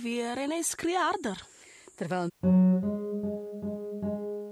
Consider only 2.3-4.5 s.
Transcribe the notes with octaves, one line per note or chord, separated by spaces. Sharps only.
F#3
G#3
G#3
G#3
G#3